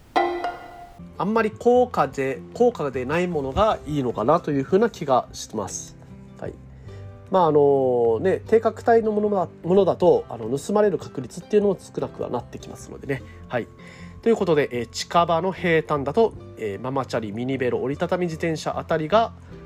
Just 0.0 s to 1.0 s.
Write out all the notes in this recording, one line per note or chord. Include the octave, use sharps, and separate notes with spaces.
F4 E5 G5
F5